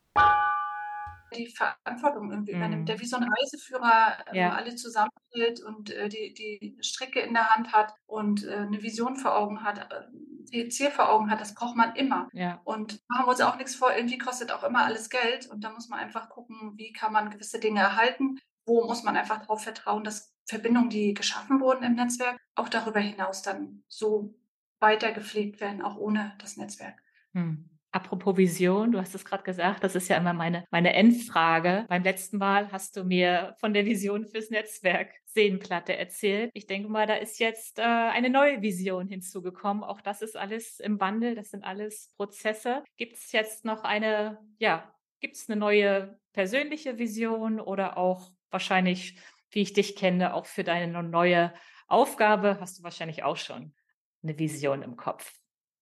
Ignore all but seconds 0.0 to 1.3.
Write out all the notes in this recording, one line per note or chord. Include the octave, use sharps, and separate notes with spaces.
G#5 D6 F#6